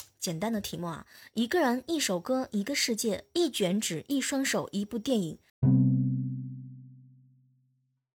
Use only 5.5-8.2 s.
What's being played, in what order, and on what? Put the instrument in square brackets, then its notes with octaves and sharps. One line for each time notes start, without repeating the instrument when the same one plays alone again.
[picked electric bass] C3 G3 B3 C4